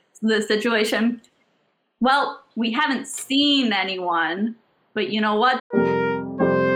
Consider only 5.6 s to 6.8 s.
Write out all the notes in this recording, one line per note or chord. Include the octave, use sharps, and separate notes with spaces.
F2 C3 G3 A#4
F2 C3 G3 C5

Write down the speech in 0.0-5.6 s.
this situation. Well, we haven't seen anyone, but you know what?